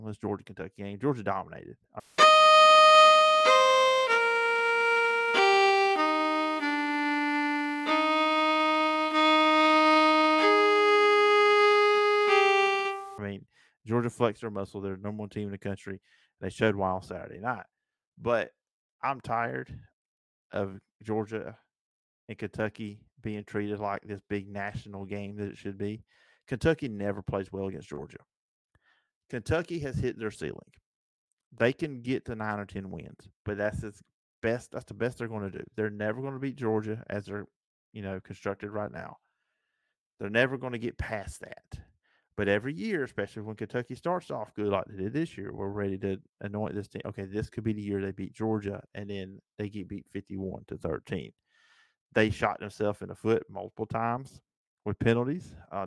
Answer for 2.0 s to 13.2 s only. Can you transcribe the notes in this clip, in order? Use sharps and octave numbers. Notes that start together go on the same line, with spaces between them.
D#5
C5
A#4
G4
D#4
D4
D#4
D#4
G#4
G4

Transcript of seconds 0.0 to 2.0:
on this Georgia Kentucky game. Georgia dominated. I